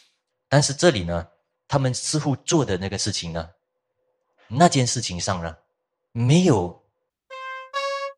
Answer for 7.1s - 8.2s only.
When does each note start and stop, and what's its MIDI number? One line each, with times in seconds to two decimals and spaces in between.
7.30 7.63 72
7.74 8.05 73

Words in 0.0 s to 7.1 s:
但是这里呢，他们似乎做的那个事情呢，那件事情上呢，没有